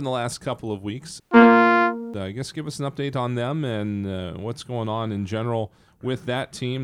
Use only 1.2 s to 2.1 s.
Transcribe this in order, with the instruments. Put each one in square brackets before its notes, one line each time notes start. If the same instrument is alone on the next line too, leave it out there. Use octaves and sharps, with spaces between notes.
[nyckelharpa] A#3 [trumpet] F4